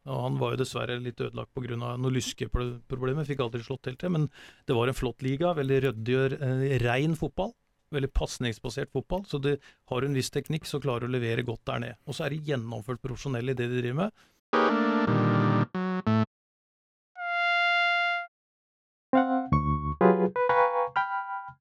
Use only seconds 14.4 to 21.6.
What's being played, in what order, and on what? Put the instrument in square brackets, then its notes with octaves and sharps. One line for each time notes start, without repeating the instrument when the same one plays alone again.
[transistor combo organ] A#3 D#4 G4 G#4 B4 C#5
A3 A#3 D4
A#2 D3 D#3 G3
F#3
A2 A3
[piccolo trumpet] F5
[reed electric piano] C4 F5 F#5
D2 C#6
F#3 F4 G4 G#4 B4
B4
B4 F5 G5 G#5 A#5 C#6
G5 B5 F6